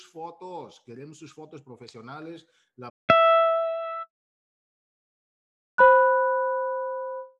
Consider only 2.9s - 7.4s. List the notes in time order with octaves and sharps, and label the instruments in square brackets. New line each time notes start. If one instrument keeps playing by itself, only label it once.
[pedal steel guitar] E5
[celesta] C5 B5 F#6